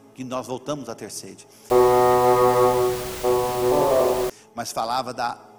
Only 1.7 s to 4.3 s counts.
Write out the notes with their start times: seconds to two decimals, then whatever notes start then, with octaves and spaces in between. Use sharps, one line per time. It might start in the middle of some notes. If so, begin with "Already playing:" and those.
1.71 B2
3.24 B2
3.62 B2
3.72 D3
3.82 C#3
3.90 C3
4.00 B2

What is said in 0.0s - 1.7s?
que nós voltamos a ter sede,